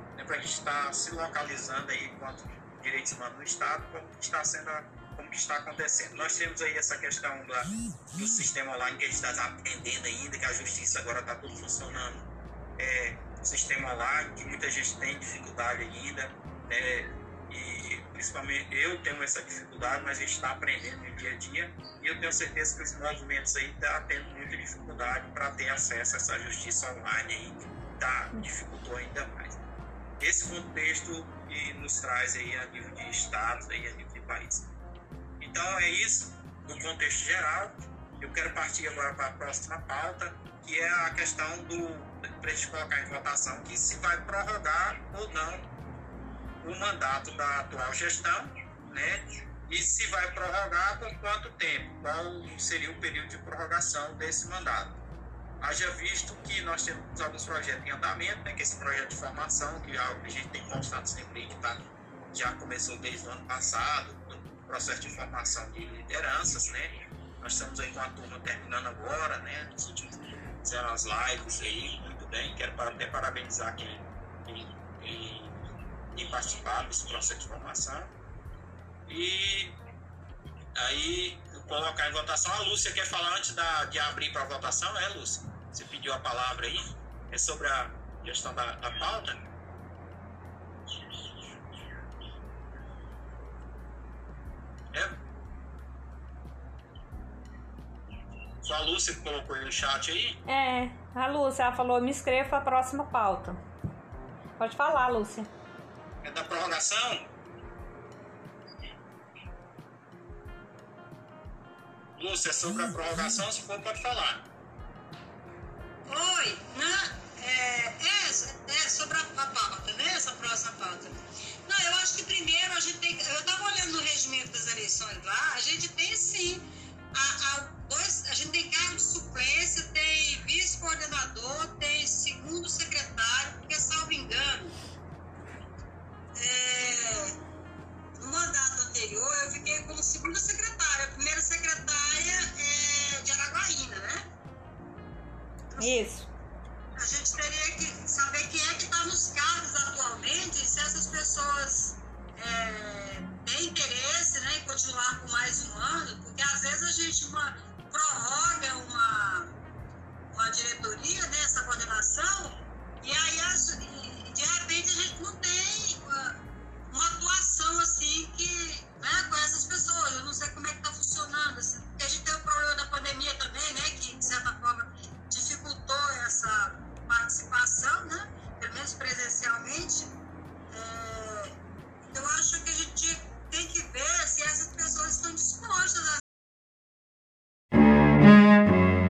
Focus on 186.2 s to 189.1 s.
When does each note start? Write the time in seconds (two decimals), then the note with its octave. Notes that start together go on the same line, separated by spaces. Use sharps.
187.73 D2
188.22 G#3
188.65 F#2